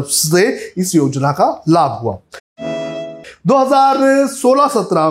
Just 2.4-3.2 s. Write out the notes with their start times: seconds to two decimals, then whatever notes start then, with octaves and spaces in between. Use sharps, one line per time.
2.59 D#2 C#3 E3 E5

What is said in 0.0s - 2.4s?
से इस योजना का लाभ हुआ।